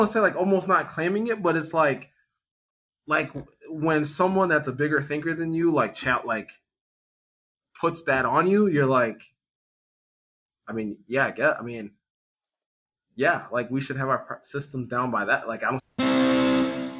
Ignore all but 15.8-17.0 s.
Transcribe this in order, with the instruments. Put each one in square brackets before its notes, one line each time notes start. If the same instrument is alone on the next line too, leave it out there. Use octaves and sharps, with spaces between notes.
[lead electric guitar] C4 E4